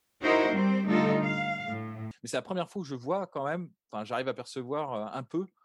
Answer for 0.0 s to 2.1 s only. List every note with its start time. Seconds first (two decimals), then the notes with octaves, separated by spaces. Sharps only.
0.22 D#4 E4 F#4 A#4 C5
0.52 G3 C4 C5
0.86 D3 G3 A3 D#4 F4 A4
1.24 F5
1.67 A2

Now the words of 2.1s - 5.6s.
Mais c'est la première fois où je vois quand même, enfin, j'arrive à percevoir euh, un peu